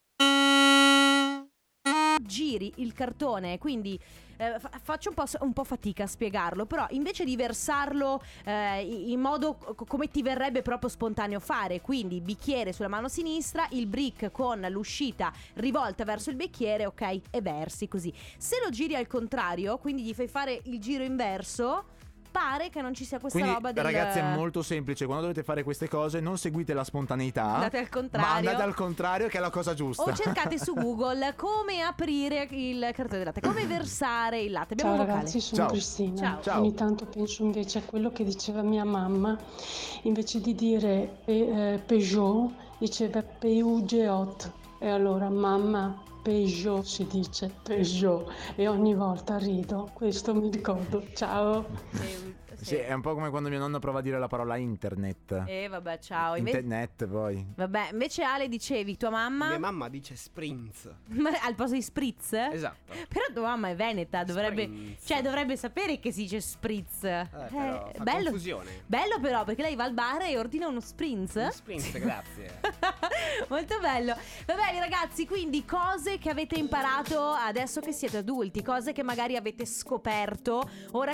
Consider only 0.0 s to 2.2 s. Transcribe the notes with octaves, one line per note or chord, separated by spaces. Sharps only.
C#4
C#4
D#4